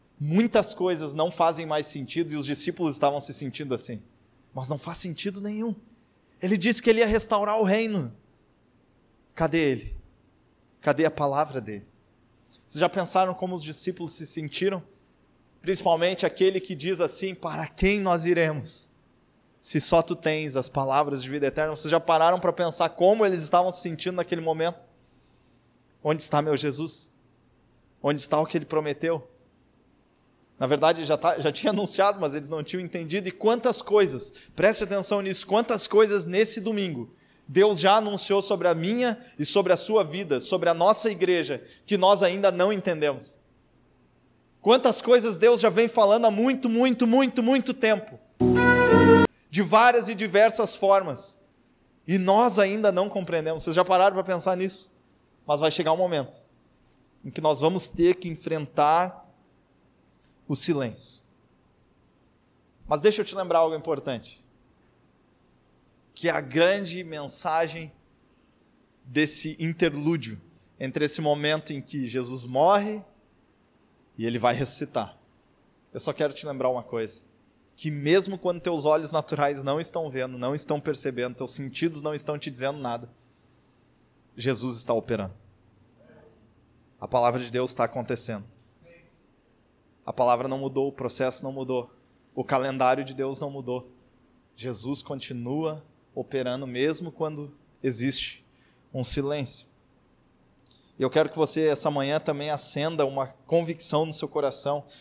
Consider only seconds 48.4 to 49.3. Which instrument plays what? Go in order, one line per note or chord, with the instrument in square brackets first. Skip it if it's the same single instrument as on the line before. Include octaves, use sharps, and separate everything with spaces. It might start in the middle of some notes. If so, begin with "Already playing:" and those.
Already playing: [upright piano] E2 B2 F#3
[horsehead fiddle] B4
[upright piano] G2 D#3 G3 C4 [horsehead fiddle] A#4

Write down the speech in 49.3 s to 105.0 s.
de várias e diversas formas, e nós ainda não compreendemos. Vocês já pararam para pensar nisso? Mas vai chegar um momento em que nós vamos ter que enfrentar o silêncio. Mas deixa eu te lembrar algo importante. Que a grande mensagem desse interlúdio entre esse momento em que Jesus morre e ele vai ressuscitar. Eu só quero te lembrar uma coisa: que mesmo quando teus olhos naturais não estão vendo, não estão percebendo, teus sentidos não estão te dizendo nada, Jesus está operando. A palavra de Deus está acontecendo. A palavra não mudou, o processo não mudou, o calendário de Deus não mudou. Jesus continua operando mesmo quando existe um silêncio. Eu quero que você, essa manhã, também acenda uma convicção no seu coração